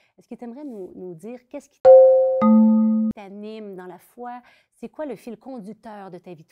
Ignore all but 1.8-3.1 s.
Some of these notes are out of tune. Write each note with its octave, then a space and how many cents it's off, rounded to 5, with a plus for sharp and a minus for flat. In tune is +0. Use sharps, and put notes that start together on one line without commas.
C5 +0 F#5 +0
A3 +0 D#6 +0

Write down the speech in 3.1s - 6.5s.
t'anime dans la foi? C'est quoi le fil conducteur de ta vie de